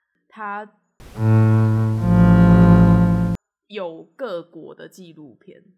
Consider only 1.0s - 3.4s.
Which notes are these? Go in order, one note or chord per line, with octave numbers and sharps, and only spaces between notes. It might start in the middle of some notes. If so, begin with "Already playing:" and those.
A2
A1 F3